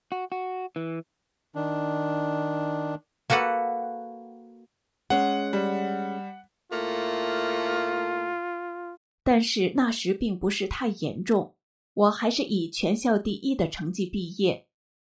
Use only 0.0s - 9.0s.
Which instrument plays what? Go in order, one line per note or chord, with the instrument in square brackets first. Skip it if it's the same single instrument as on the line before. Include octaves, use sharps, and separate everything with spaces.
[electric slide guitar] F#4
F#4
E3
[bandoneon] D#3 D4
[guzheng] A#3 F#4 A4 B4 F#5
[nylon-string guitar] G#3 C#4 [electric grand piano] F#5
[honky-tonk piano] G3
[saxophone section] A2 A3 A#3 [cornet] F4